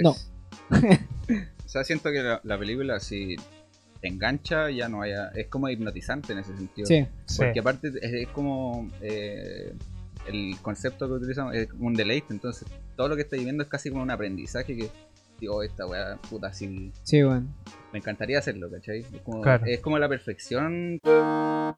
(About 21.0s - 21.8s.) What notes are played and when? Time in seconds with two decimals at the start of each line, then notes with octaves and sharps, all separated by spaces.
21.05 D#3 A#3 D#4 A#4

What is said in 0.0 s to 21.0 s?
No. o sea, siento que la, la película, si te engancha, ya no haya. Es como hipnotizante en ese sentido. Sí, Sí. Porque aparte es, es como. eh, el concepto que utilizamos es un deleite, entonces todo lo que estáis viendo es casi como un aprendizaje que. Digo, esta weá, puta, así. sí, bueno. Me encantaría hacerlo, ¿cachai? Es como, Claro. es como la perfección